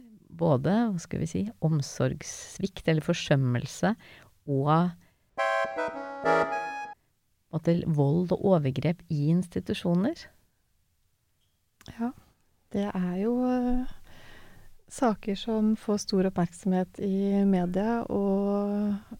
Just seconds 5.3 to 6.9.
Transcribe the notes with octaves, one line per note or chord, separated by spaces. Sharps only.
C#5 E5 G5 C6
D#4 B4 E5
C#4
E3 C#4 G#4 A#4 D5 E5
G#5